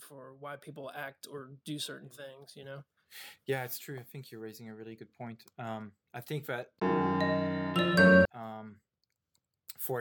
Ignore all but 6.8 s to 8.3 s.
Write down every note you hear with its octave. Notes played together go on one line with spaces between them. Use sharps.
F#2 D#3
D#5
F3 D5 E6 F7
F#2 A3 A#4 C#5 G6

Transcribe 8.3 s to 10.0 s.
um, for